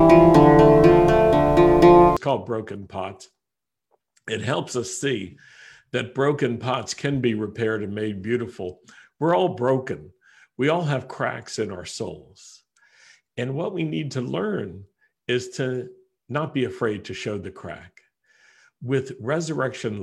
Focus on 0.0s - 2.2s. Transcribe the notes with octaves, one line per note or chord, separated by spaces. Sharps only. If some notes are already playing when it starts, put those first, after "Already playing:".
Already playing: E3 G3 D4
F3
D3
A3
F3
A3
D3
F3
F3